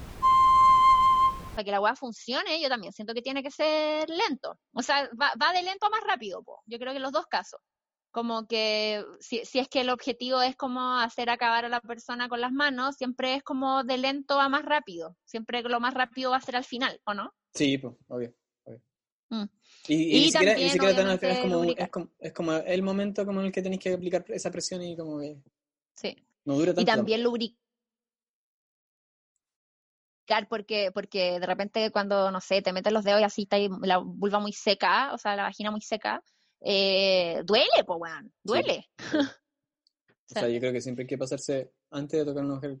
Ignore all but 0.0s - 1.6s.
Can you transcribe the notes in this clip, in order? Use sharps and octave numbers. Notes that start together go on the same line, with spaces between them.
C6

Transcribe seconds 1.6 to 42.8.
que la hueá funcione, yo también siento que tiene que ser lento. O sea, va, va de lento a más rápido, po. yo creo que en los dos casos. Como que si, si es que el objetivo es como hacer acabar a la persona con las manos, siempre es como de lento a más rápido. Siempre lo más rápido va a ser al final, ¿o no? Sí, pues, obvio. obvio. Mm. Y, y Y ni siquiera, ni también, siquiera tan- obviamente, es, como, lubricar. es, como, es como el momento como en el que tenéis que aplicar esa presión y como que Sí. no dura tanto. Y también lubricar porque, porque de repente cuando, no sé, te metes los dedos y así está ahí la vulva muy seca, o sea, la vagina muy seca, eh, duele, pues, weón, duele. O sea, yo creo que siempre hay que pasarse, antes de tocar una mujer,